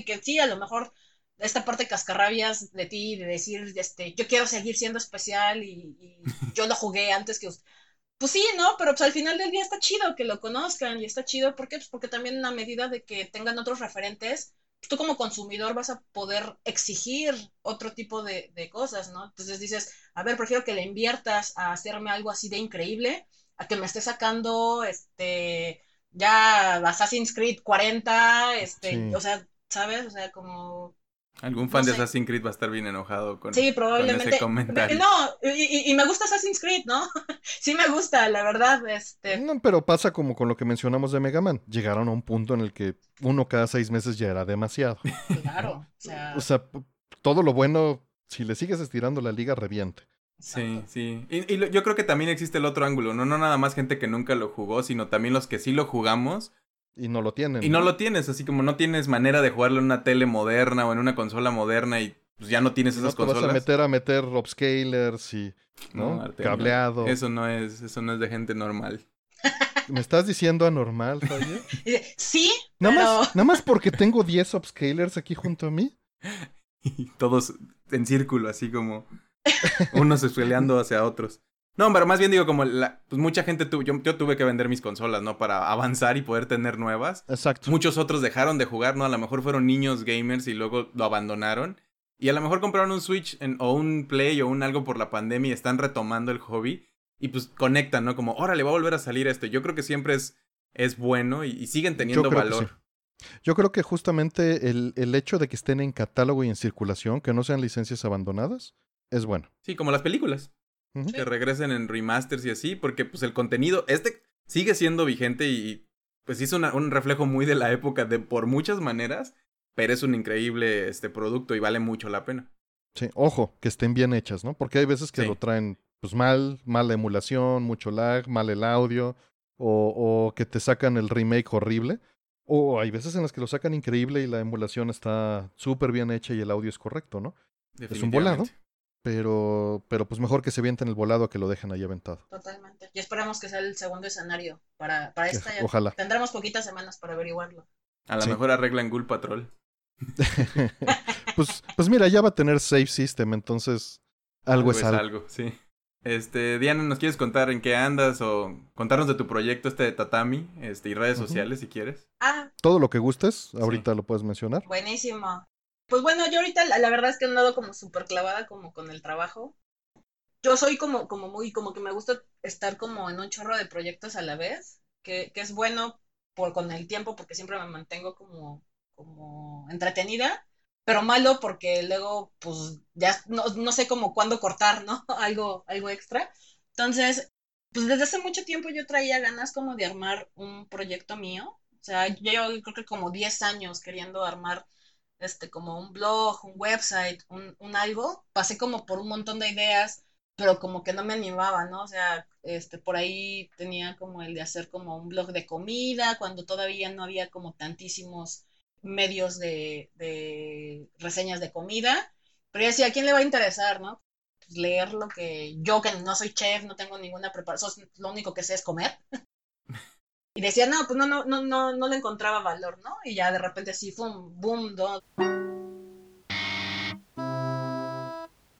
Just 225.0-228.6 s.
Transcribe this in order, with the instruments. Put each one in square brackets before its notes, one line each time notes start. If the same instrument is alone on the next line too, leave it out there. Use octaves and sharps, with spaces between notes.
[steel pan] G3 F#4 A#5
[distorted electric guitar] G2 D#4
[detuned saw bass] C3 [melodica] E4